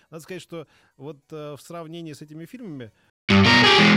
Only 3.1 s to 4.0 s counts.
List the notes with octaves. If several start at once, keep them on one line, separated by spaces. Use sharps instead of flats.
G2
B2 A#4
G4 G#4
E3 G#3